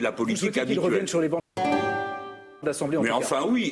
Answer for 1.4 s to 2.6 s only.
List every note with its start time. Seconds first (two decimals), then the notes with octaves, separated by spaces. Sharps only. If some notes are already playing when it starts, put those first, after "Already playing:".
1.57 F#3
1.65 D4
1.72 G4